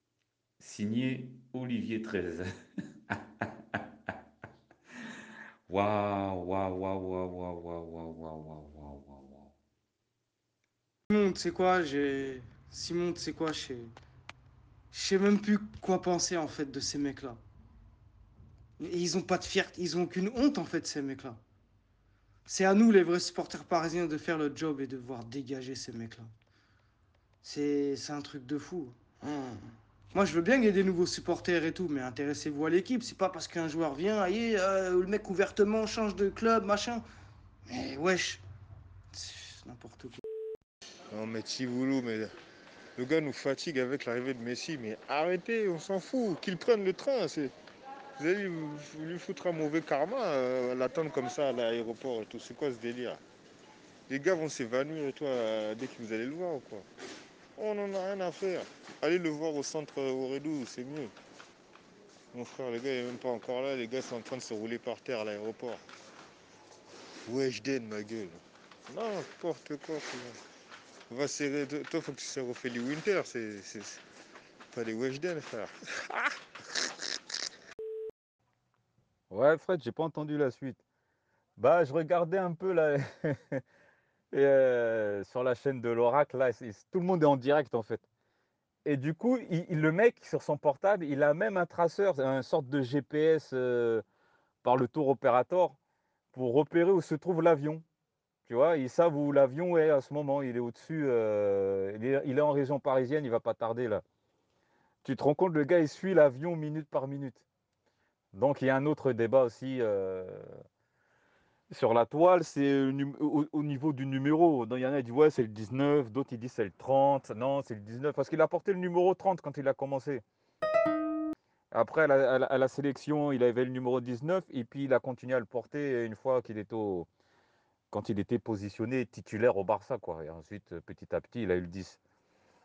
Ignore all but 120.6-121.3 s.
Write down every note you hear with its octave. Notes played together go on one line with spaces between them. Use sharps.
D#5
E5
D#4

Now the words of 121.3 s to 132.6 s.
Après à la, sélection, il avait le numéro 19 et puis il a continué à le porter une fois qu'il était au, quand il était positionné titulaire au Barça quoi. Et ensuite petit à petit, il a eu le 10.